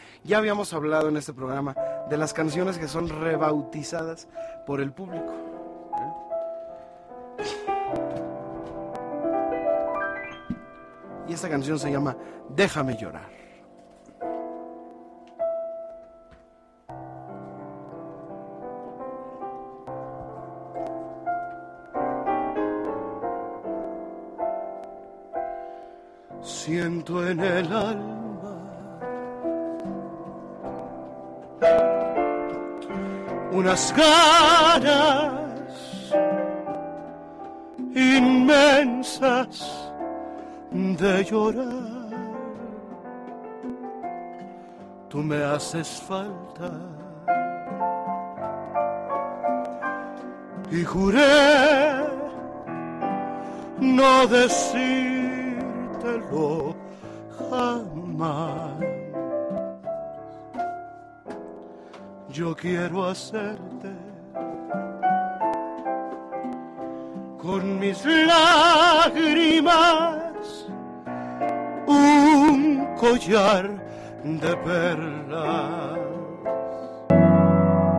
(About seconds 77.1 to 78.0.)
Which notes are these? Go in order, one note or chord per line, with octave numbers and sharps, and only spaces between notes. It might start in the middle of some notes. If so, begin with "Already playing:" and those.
Already playing: F#2 E3 B3 B4 C#5 E5